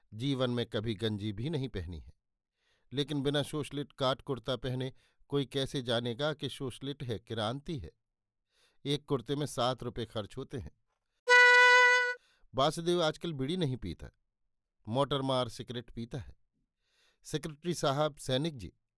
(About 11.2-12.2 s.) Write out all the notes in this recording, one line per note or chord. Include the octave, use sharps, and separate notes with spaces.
B4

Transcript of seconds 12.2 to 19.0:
वासुदेव आजकल बीड़ी नहीं पीता मोटर मार सिगरेट पीता है। सेक्रेटरी साहब सैनिक जी